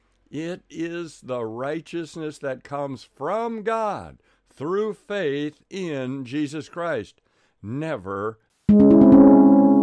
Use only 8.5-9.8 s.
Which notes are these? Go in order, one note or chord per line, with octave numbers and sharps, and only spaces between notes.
G#3
C#4
E4
C4
C#4